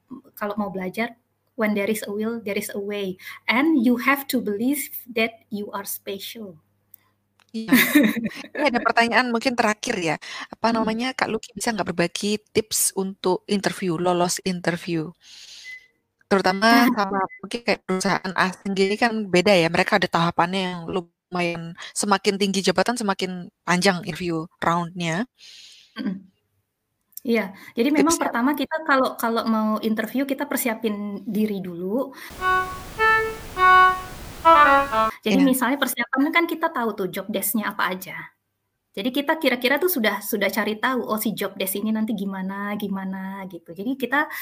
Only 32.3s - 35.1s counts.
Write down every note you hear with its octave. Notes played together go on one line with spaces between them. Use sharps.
F#4
A4
F#4
E4
D4
C#4
A3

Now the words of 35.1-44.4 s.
Jadi Iya. misalnya persiapannya kan kita tahu tuh job desk-nya apa aja. Jadi kita kira-kira tuh sudah sudah cari tahu, oh si job desk ini nanti gimana gimana gitu. Jadi kita